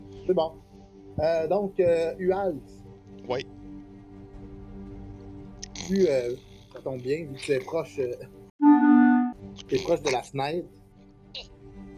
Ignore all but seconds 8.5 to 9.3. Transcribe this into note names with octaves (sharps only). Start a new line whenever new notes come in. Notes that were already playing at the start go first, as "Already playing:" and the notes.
B3 D4
B3 D4